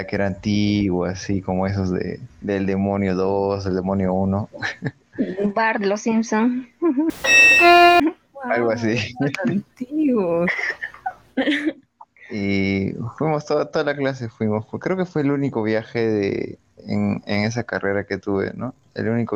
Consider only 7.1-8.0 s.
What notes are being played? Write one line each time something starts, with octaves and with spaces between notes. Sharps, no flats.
A#6 E7
F4